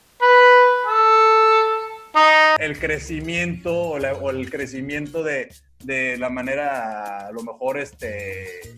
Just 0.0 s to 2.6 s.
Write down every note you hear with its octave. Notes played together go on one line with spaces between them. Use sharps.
B4
A4
D#4